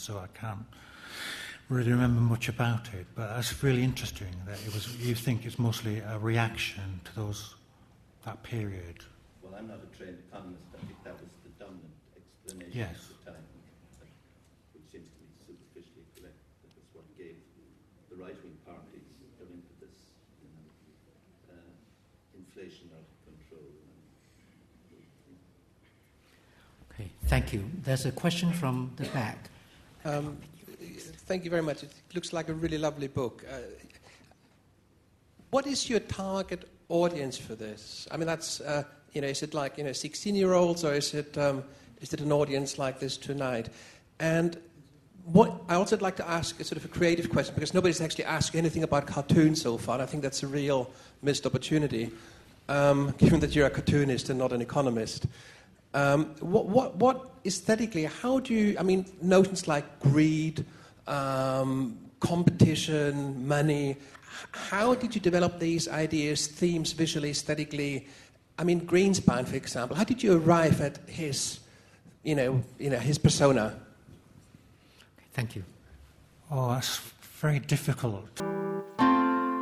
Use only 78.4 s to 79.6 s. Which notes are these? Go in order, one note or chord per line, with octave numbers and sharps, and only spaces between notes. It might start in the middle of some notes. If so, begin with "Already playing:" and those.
Already playing: E3 G3
A3 C4 F4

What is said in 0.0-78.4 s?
so I can't really remember much about it. But that's really interesting that it was. You think it's mostly a reaction to those that period. Well, I'm not a trained economist. I think that was the dominant explanation Yes. at the time, which seems to me superficially correct. That was what gave the right-wing parties their impetus, you know, uh, inflation out of control. Okay, thank you. There's a question from the back. Um, thank you very much. It looks like a really lovely book. Uh, what is your target audience for this? I mean, that's uh, you know, is it like you know, 16-year-olds, or is it um, is it an audience like this tonight? And what I also would like to ask is sort of a creative question because nobody's actually asked anything about cartoons so far. I think that's a real missed opportunity, um, given that you're a cartoonist and not an economist. Um, what, what, what aesthetically, how do you, I mean, notions like greed, um, competition, money, how did you develop these ideas, themes, visually, aesthetically? I mean, Greenspan, for example, how did you arrive at his, you know, you know his persona? Thank you. Oh, that's very difficult